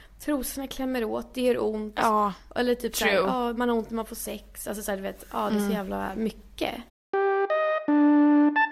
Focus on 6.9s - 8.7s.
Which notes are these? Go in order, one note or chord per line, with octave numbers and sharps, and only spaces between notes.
G4
D#5
D4
A5